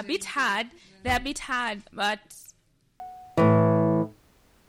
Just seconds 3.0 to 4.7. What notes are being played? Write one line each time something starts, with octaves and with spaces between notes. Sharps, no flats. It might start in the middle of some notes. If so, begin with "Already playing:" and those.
Already playing: F#5
A2 E3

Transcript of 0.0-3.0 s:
bit hard. They're a bit hard, but